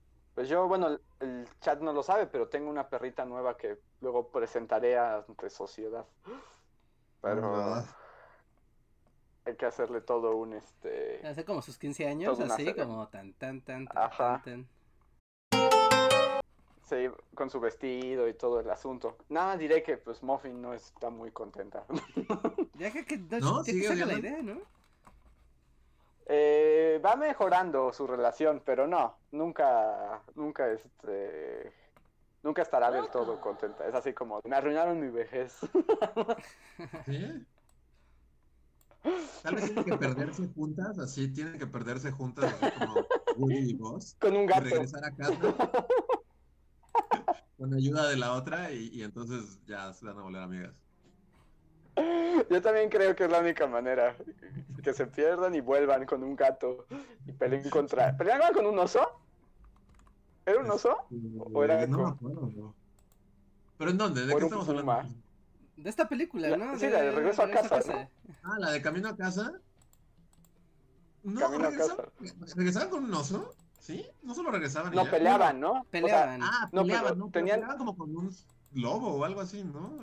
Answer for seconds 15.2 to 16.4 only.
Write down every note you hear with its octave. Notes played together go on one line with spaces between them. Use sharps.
C4 A#4
A4
C4 C5
C#4 D#5